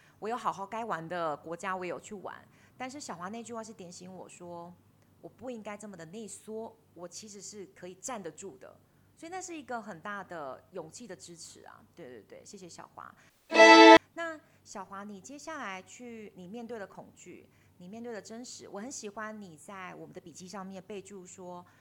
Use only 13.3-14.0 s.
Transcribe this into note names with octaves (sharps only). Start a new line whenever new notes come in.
A3 E4 A4 E5